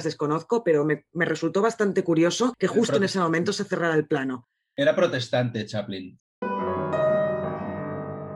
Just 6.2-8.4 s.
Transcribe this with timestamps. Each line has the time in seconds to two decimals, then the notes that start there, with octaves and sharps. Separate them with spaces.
6.42 G3 B4
6.59 F#2
6.67 C#5
6.76 D#3
6.93 F#1 D#5
7.10 G3
7.27 F#2
7.43 G#1
7.60 G2
7.77 D3
7.93 G#1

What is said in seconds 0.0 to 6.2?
desconozco, pero me, me resultó bastante curioso que justo en ese momento se cerrara el plano. Era protestante Chaplin.